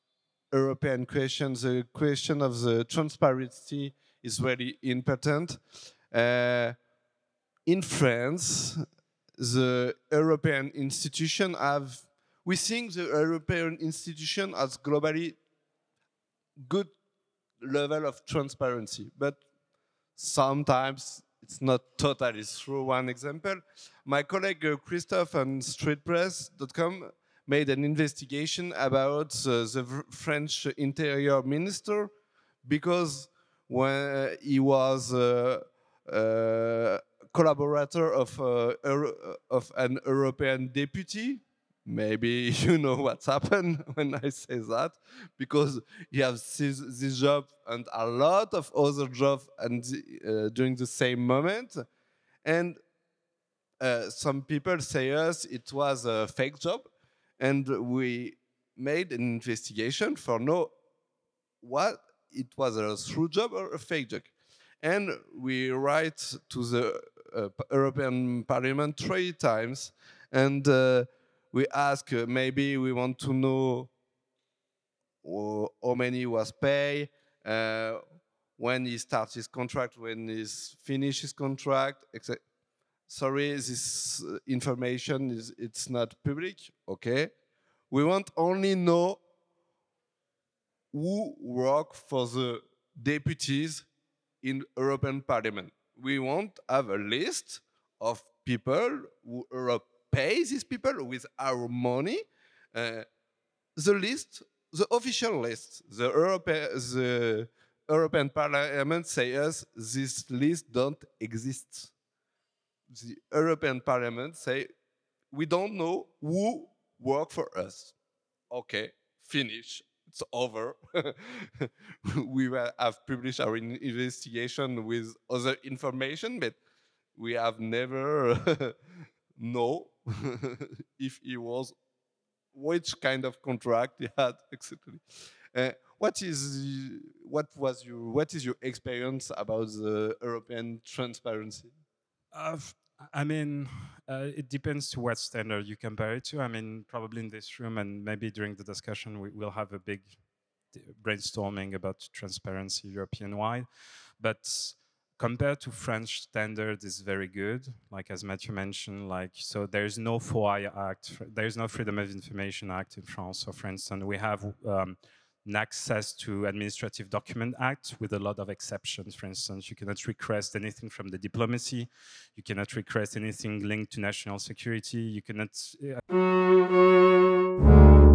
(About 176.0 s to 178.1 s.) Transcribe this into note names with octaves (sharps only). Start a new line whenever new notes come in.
F#3 F#4
F#3 C#5
D2 G#3